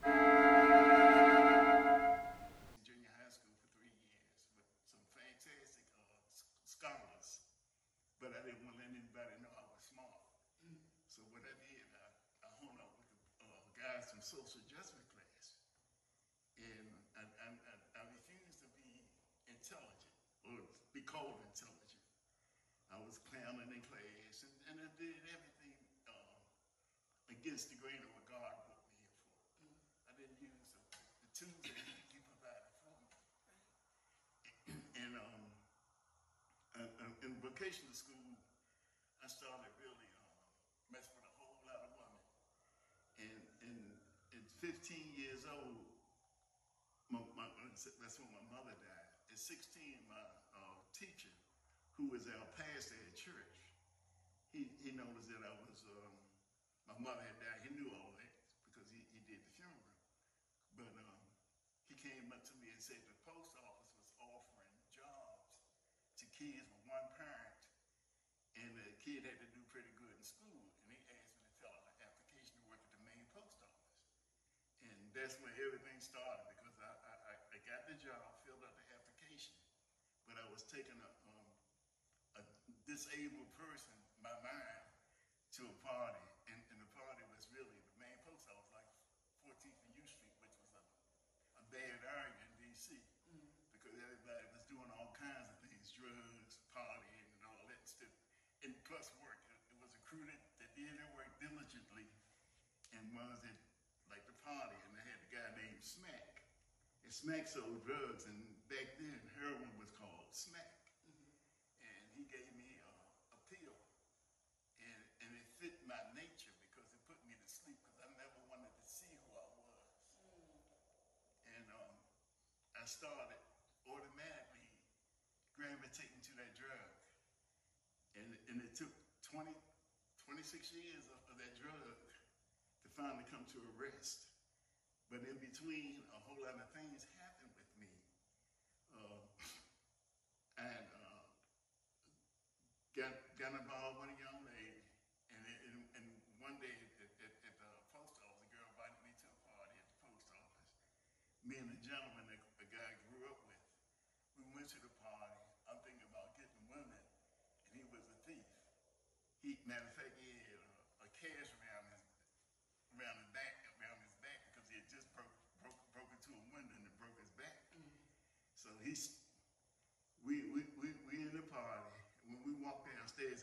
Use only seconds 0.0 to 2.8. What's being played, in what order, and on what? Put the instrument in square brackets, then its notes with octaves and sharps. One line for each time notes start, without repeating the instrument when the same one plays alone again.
[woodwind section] A3 C#4 D4 E4 G#4 F5